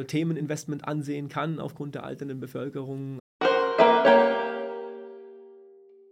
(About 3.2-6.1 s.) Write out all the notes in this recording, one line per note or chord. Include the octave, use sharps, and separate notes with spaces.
F#4 A#4 C5
A#3 B4 E5
A#3 G4 C#5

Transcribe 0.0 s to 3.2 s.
Themeninvestment ansehen kann, aufgrund der alternden Bevölkerung.